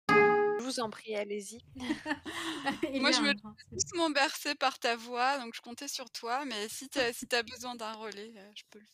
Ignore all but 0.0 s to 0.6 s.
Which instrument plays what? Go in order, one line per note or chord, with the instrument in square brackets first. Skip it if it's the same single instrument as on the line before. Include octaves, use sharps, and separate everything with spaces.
[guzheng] G#4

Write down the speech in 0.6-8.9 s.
vous en prie, allez-y. Moi, je me laisse mon bercer par ta voix, donc je comptais sur toi, mais si tu as, si as besoin d'un relais, euh, je peux le